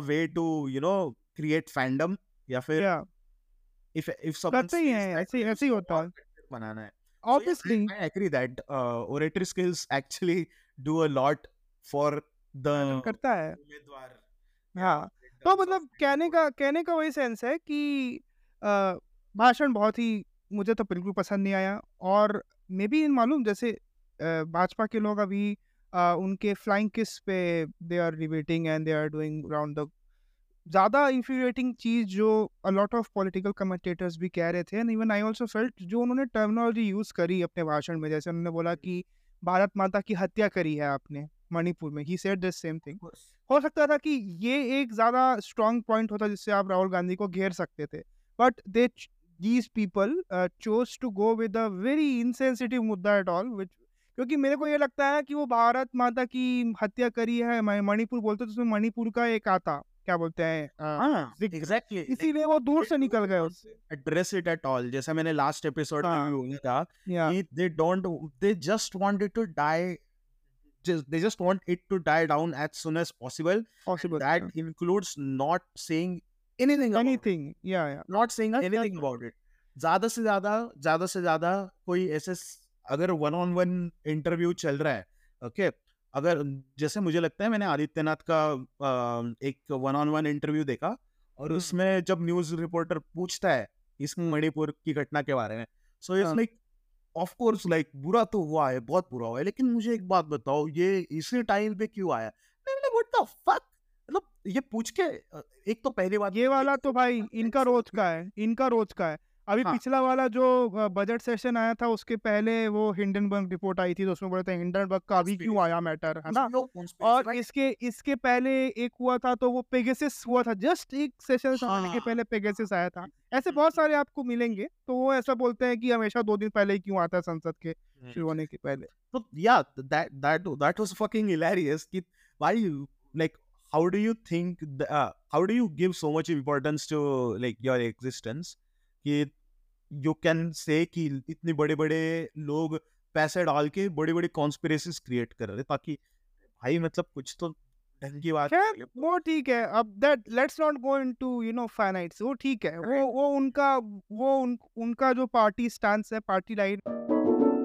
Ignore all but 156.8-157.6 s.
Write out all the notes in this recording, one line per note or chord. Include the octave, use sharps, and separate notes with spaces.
A#3 D5 D#5
B3 D#4 A4 C#5 D#5 B5
A#3 B3 F4 A4 A#4
B3 C#4 D4 F#4 A4 A#4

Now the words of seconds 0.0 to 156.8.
way to you know create fandom या फिर इफ़ समवन करते ही हैं ऐसे ऐसे ही होता है। बनाना है। So yeah I, I agree that uh, oratory skills actually do a lot for the करता है। उम्मीदवार हाँ। तो मतलब कहने का कहने का वही सेंस है कि भाषण बहुत ही मुझे तो बिल्कुल पसंद नहीं आया और मे बी मालूम जैसे भाजपा के लोग अभी उनके फ्लाइंग किस पे they are debating and they are doing round the ज़्यादा इंफ्यूरिएटिंग चीज़ जो a lot of political commentators भी कह रहे थे and even I also felt जो उन्होंने टर्मिनोलॉजी यूज़ करी अपने भाषण में जैसे उन्होंने बोला कि भारत माता की हत्या करी है आपने मणिपुर में he said this same thing हो सकता था कि ये एक ज़्यादा स्ट्रॉन्ग पॉइंट होता जिससे आप राहुल गांधी को घेर सकते थे but they these people chose to go with a very insensitive मुद्दा एट ऑल विच क्योंकि मेरे को ये लगता है कि वो भारत माता की हत्या करी है मणिपुर बोलते तो उसमें मणिपुर का एक आता क्या बोलते हैं एग्जैक्टली इसीलिए वो दूर से निकल गए उससे एड्रेस इट एट ऑल जैसा मैंने लास्ट एपिसोड में हाँ। था या कि they don't they just wanted just they just want it to die down as soon as possible possible that yeah. includes not saying anything Anything. about it. Anything या या not saying That's- anything about it ज़्यादा से ज़्यादा ज़्यादा से ज़्यादा कोई ऐसे अगर वन ऑन वन इंटरव्यू चल रहा है ओके अगर जैसे मुझे लगता है मैंने आदित्यनाथ का एक वन ऑन वन इंटरव्यू देखा और हम्म। उसमें जब न्यूज़ रिपोर्टर पूछता है इस मणिपुर की घटना के बारे में so it's. Like of course like बुरा तो हुआ है बहुत बुरा हुआ है लेकिन मुझे एक बात बताओ ये इसी टाइम पे क्यों आया व्हाट द फक मतलब ये पूछ के एक तो पहली बात ये वाला तो भाई इनका रोज का है इनका रोज का है अभी हाँ। पिछला वाला जो बजट सेशन आया था उसके पहले वो हिंडनबर्ग रिपोर्ट आई थी तो उसमें बोले थे हिंडनबर्ग का अभी क्यों आया मैटर है ना और इसके इसके पहले एक हुआ था तो वो पेगेसिस हुआ था जस्ट एक सेशन आने के हाँ। पहले पेगेसिस आया था ऐसे बहुत सारे आपको मिलेंगे तो वो ऐसा बोलते हैं कि हमेशा दो दिन पहले ही क्यों आता है संसद के शुरू होने के पहले yeah, th- that that that was fucking hilarious. कि you like how do you think the, uh, how do you give so much importance to like your existence कि you can say कि इतने बड़े बड़े लोग पैसे डाल के बड़ी बड़ी कॉन्स्पिरेसीज क्रिएट कर रहे ताकि भाई मतलब कुछ तो ढंग की बात करिए। वो ठीक है अब that let's not go into you know finites वो ठीक है वो वो उनका वो उन, उनका जो पार्टी स्टांस है पार्टी लाइन